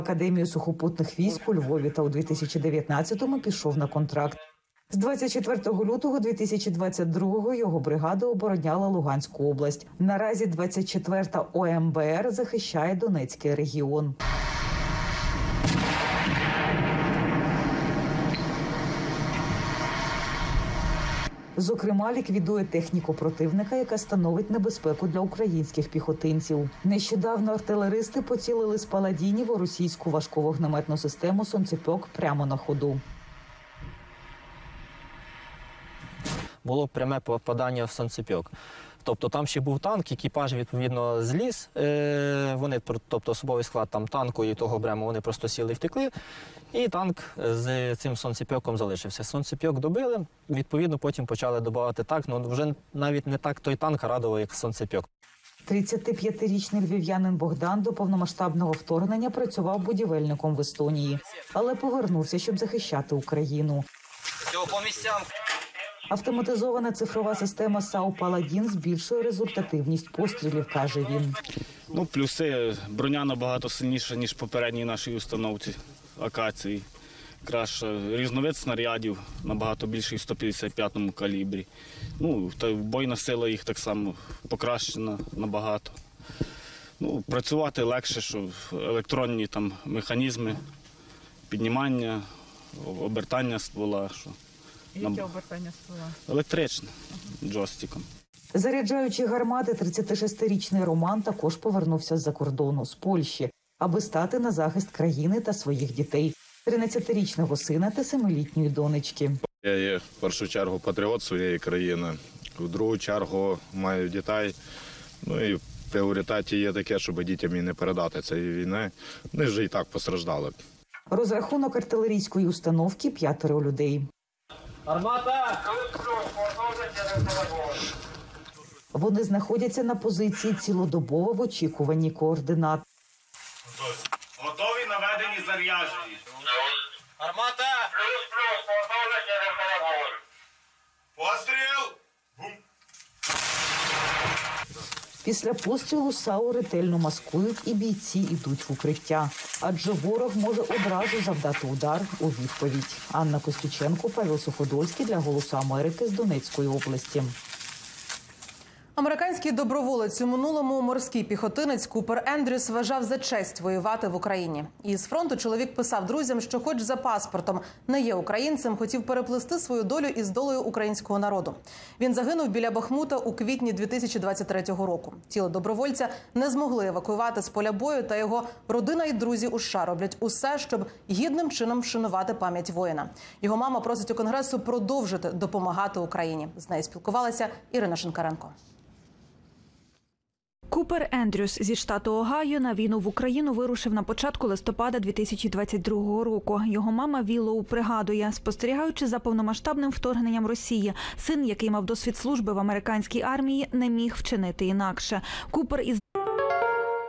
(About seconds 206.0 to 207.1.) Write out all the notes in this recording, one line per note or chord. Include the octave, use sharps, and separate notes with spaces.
G4
A4
C#5
F5
A#4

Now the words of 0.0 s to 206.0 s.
академію сухопутних військ у Львові та у 2019-му пішов на контракт. З 24 лютого 2022-го його бригада обороняла Луганську область. Наразі 24-та ОМБР захищає Донецький регіон. Зокрема, ліквідує техніку противника, яка становить небезпеку для українських піхотинців. Нещодавно артилеристи поцілили з паладінів у російську важку вогнеметну систему сонцепьок прямо на ходу. Було пряме попадання в санцепьок. Тобто там ще був танк, екіпаж відповідно зліз. Е, вони, тобто особовий склад там танку і того брему, вони просто сіли і втекли. І танк з цим сонцепьоком залишився. Сонцепьок добили, відповідно, потім почали додавати так. Ну вже навіть не так той танк радував, як сонцепьок. 35-річний львів'янин Богдан до повномасштабного вторгнення працював будівельником в Естонії, але повернувся, щоб захищати Україну. Все по місцям. Автоматизована цифрова система САУ Паладін збільшує результативність пострілів, каже він. Ну, плюси броня набагато сильніша, ніж попередній нашій установці акації. Краще різновид снарядів набагато більший в 155-му калібрі. Ну, та бойна сила їх так само покращена набагато. Ну, працювати легше, що електронні там механізми, піднімання, обертання ствола. Що Яке обертання ствола? Електричне джойстиком. Заряджаючи гармати, 36-річний Роман також повернувся з-за кордону з Польщі, аби стати на захист країни та своїх дітей. 13-річного сина та 7-літньої донечки. Я є в першу чергу патріот своєї країни, в другу чергу маю дітей. Ну і в пріоритеті є таке, щоб дітям і не передати цієї війни. Вони вже і так постраждали. Розрахунок артилерійської установки п'ятеро людей. Армата! Вони знаходяться на позиції цілодобово в очікуванні координат. Готові наведені заряджені. Армата! Постріл! Після пострілу САУ ретельно маскують і бійці йдуть в укриття, адже ворог може одразу завдати удар у відповідь. Анна Костюченко, Павел Суходольський для Голосу Америки з Донецької області. Американський доброволець у минулому морський піхотинець Купер Ендрюс вважав за честь воювати в Україні. І з фронту чоловік писав друзям, що, хоч за паспортом не є українцем, хотів переплести свою долю із долею українського народу. Він загинув біля Бахмута у квітні 2023 року. Тіло добровольця не змогли евакуювати з поля бою, та його родина і друзі у США роблять усе, щоб гідним чином вшанувати пам'ять воїна. Його мама просить у конгресу продовжити допомагати Україні. З нею спілкувалася Ірина Шинкаренко. Купер Ендрюс зі штату Огайо на війну в Україну вирушив на початку листопада 2022 року. Його мама Віллоу пригадує, спостерігаючи за повномасштабним вторгненням Росії, син, який мав досвід служби в американській армії, не міг вчинити інакше. Купер із